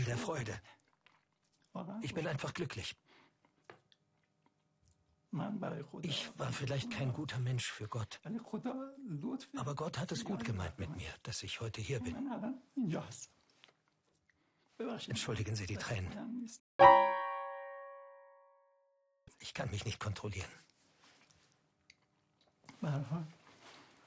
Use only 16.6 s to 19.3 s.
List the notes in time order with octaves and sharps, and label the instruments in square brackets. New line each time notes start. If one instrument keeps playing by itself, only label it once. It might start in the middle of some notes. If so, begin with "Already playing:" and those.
[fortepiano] C#5 G5 A#5 B5